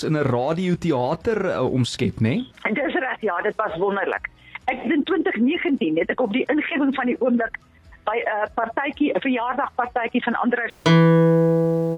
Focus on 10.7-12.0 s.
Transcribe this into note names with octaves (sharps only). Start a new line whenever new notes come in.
E3